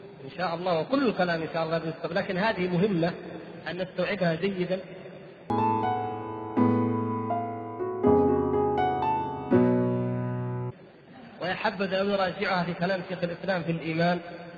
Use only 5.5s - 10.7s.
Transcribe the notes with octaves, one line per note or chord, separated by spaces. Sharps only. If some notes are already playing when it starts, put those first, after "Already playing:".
Already playing: A2 G#3 B3 G#5
A5
F#5
A2 G#3 B3
F5
F#4
F2 C#3 G#3 B3 G#4
F#4
G#4
F#5
A5
B2 F#3 B3